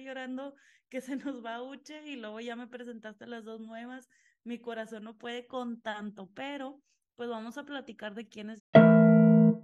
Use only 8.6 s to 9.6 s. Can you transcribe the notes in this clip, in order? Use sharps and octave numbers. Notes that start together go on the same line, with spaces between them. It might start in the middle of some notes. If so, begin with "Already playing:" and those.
E3 A3 A#4 E5